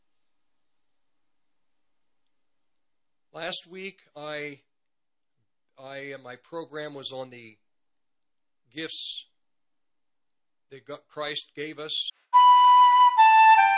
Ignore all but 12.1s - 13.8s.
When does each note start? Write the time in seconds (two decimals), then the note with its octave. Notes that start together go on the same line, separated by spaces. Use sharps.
12.33 B5
13.17 A5
13.57 G5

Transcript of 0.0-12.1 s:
Last week, I, I, my program was on the gifts that Christ gave us